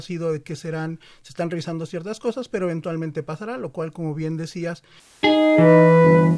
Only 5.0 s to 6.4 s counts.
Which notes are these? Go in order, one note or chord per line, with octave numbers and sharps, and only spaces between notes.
D#4 G#4
E3 B4
G1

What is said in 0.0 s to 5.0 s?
ha sido de que serán, se están revisando ciertas cosas, pero eventualmente pasará, lo cual, como bien decías,